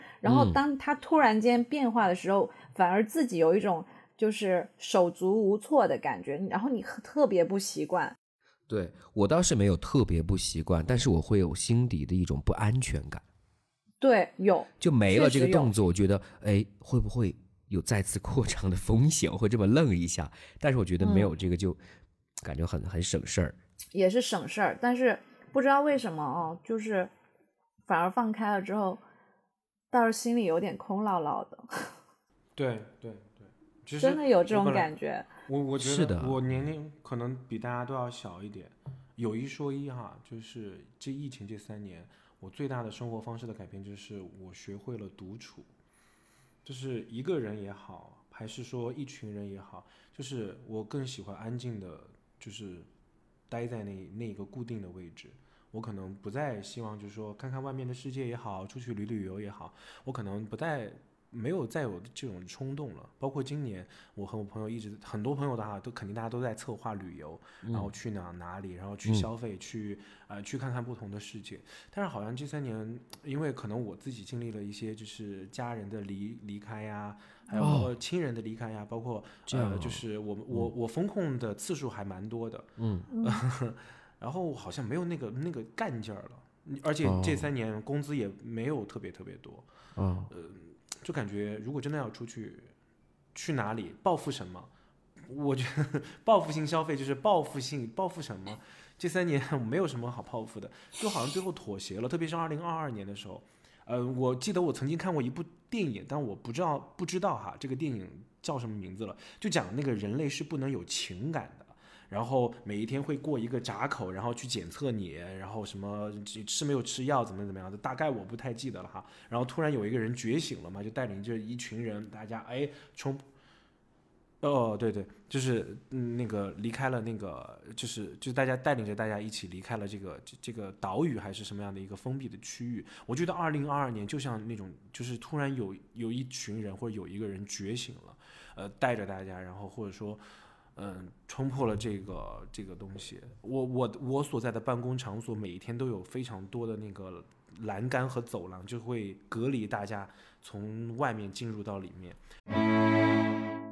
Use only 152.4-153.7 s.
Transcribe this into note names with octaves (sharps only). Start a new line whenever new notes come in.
A2 C#4 E4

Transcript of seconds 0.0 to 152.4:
然后嗯当他突然间变化的时候，反而自己有一种就是手足无措的感觉，然后你特别不习惯。对我倒是没有特别不习惯，但是我会有心底的一种不安全感。对，有就没了这个动作，我觉得哎，会不会有再次扩张的风险？我会这么愣一下。但是我觉得没嗯有这个就感觉很很省事儿。也是省事儿，但是不知道为什么哦，就是反而放开了之后，倒是心里有点空落落的，对 对对，其实真的有这种感觉。我我觉得我年龄可能比大家都要小一点。有一说一哈，就是这疫情这三年，我最大的生活方式的改变就是我学会了独处，就是一个人也好，还是说一群人也好，就是我更喜欢安静的，就是待在那那一个固定的位置。我可能不再希望就是说看看外面的世界也好，出去旅旅游也好，我可能不再没有再有这种冲动了。包括今年，我和我朋友一直很多朋友的话，都肯定大家都在策划旅游，然后去哪哪里，然后去消费，去呃去看看不同的世界。但是好像这三年，因为可能我自己经历了一些就是家人的离离开呀，还有包括亲人的离开呀，包括呃就是我我我风控的次数还蛮多的，嗯，然后好像没有那个那个干劲儿了。而且这三年工资也没有特别特别多，嗯，呃，就感觉如果真的要出去，去哪里报复什么？我觉得报复性消费就是报复性报复什么？这三年没有什么好报复的，就好像最后妥协了。特别是二零二二年的时候，呃，我记得我曾经看过一部电影，但我不知道不知道哈，这个电影叫什么名字了？就讲那个人类是不能有情感的。然后每一天会过一个闸口，然后去检测你，然后什么吃没有吃药，怎么怎么样的，大概我不太记得了哈。然后突然有一个人觉醒了嘛，就带领着一群人，大家哎冲，哦对对，就是那个离开了那个，就是就是大家带领着大家一起离开了这个这这个岛屿还是什么样的一个封闭的区域。我觉得二零二二年就像那种，就是突然有有一群人或者有一个人觉醒了，呃，带着大家，然后或者说。嗯，冲破了这个这个东西。我我我所在的办公场所，每一天都有非常多的那个栏杆和走廊，就会隔离大家从外面进入到里面。